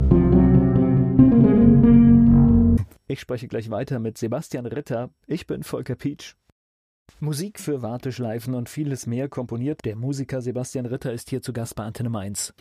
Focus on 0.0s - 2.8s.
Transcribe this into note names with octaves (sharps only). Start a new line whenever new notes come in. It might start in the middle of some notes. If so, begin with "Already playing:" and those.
Already playing: C2
C3 F3
C3 F#3
C3
C3
C3
C3 C4
A#3
C3 G#3
A#3
F#1
F#1 A#3
F#1
F#1
F1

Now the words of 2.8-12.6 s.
Ich spreche gleich weiter mit Sebastian Ritter. Ich bin Volker Pietsch. Musik für Warteschleifen und vieles mehr komponiert. Der Musiker Sebastian Ritter ist hier zu Gast bei Antenne Mainz.